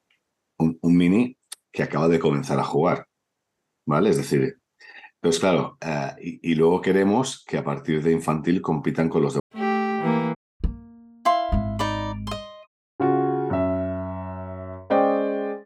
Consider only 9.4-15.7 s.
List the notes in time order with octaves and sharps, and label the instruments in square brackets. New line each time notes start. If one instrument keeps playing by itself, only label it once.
[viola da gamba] A3 G4
E3 A#3
[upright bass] A#3
[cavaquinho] E4 F5 C6
[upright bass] G#1 G#3
[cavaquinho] D#4 D5 B5
D#5 C6
[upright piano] C#3 F4 F#4
F#2 E5
G#3 C#4 C5 D5 D#5 G5